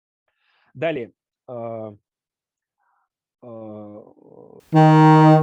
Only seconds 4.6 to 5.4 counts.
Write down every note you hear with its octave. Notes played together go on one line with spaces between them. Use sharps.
D#3